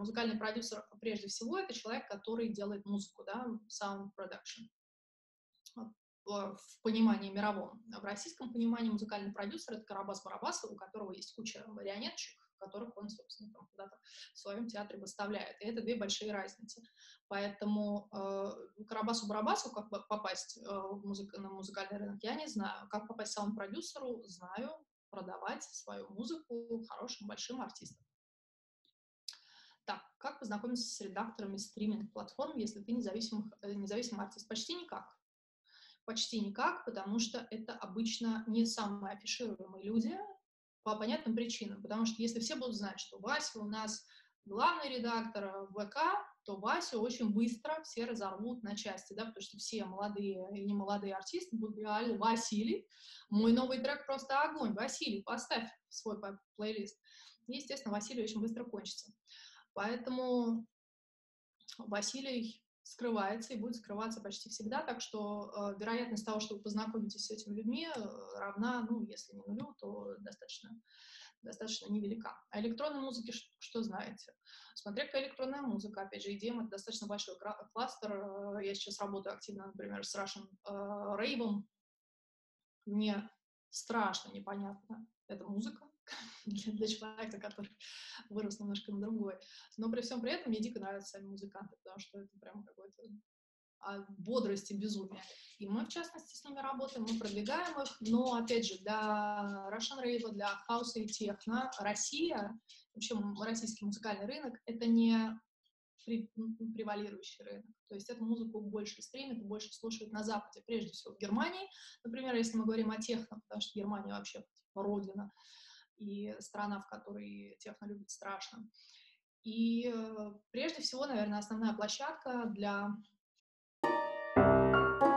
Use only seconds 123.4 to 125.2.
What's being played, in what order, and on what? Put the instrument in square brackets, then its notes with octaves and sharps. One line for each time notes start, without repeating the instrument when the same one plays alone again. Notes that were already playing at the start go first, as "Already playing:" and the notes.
[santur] D5 D#5 A#5
[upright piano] C2
C#6 F6
[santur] C#4 E4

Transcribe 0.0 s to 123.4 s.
Музыкальный продюсер, прежде всего, это человек, который делает музыку, да, sound production в понимании мировом. В российском понимании музыкальный продюсер— это Карабас Барабасов, у которого есть куча марионеточек, которых он, собственно, там куда-то в своем театре выставляет. И это две большие разницы. Поэтому э, Карабасу-Барабасу, как попасть э, в музык, на музыкальный рынок, я не знаю. Как попасть саунд-продюсеру, знаю. Продавать свою музыку хорошим большим артистам. Так, как познакомиться с редакторами стриминг-платформ, если ты независимый, э, независимый артист? Почти никак. Почти никак, потому что это обычно не самые афишируемые люди, по понятным причинам. Потому что если все будут знать, что Вася у нас главный редактор ВК, то Васю очень быстро все разорвут на части, да, потому что все молодые и немолодые артисты будут говорить, Василий, мой новый трек просто огонь, Василий, поставь свой плейлист. И, естественно, Василий очень быстро кончится. Поэтому Василий скрывается и будет скрываться почти всегда, так что э, вероятность того, что вы познакомитесь с этими людьми, э, равна, ну, если не нулю, то достаточно, достаточно невелика. А электронной музыке что, что знаете? Смотря какая электронная музыка, опять же, EDM— это достаточно большой кластер. Э, я сейчас работаю активно, например, с Russian э. Мне страшно непонятно эта музыка, для, человека, который вырос немножко на другой. Но при всем при этом мне дико нравятся сами музыканты, потому что это прям какой-то а, бодрость и безумие. И мы, в частности, с ними работаем, мы продвигаем их, но, опять же, для Russian Rave, для хауса и техно Россия, вообще российский музыкальный рынок, это не превалирующий рынок. То есть эту музыку больше стримят и больше слушают на Западе, прежде всего в Германии. Например, если мы говорим о техно, потому что Германия вообще родина, и страна, в которой техно любят страшно. И э, прежде всего, наверное, основная площадка для